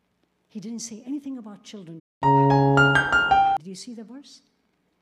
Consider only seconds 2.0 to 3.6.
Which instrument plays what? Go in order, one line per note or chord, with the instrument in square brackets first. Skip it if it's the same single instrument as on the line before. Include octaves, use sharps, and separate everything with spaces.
[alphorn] C#3 [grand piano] A#5
[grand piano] G#5
F6
G6
F6
G5